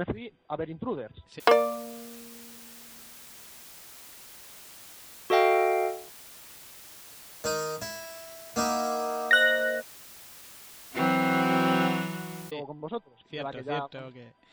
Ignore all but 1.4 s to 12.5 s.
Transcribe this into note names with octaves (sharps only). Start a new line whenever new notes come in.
A#3 D5
F#4 A4 D#5 F5 G5
D#3 D#4
E4
A#3 D#4 E4 F#5 D6 E6
C5 D#5 F#6 A#6
E3 F#3 C4 F#4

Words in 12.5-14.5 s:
luego con vosotros. Cierto, que ya- cierto, que,